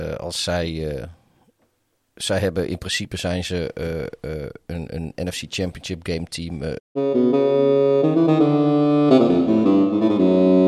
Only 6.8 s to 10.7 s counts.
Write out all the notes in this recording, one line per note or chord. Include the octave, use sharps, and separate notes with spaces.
C#3
B2
C#3
D#3
E3
D#3
D3
C3
A#2
F2
A2
G2
G#2
A2
G#2
F#2